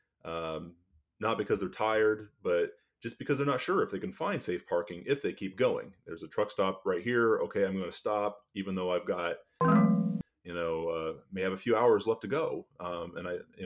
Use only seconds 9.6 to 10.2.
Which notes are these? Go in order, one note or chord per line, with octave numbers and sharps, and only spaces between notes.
E3 F#3 G#3 A3 C4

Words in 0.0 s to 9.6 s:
um, not because they're tired but just because they're not sure if they can find safe parking if they keep going. There's a truck stop right here. Okay, I'm going to stop, even though I've got,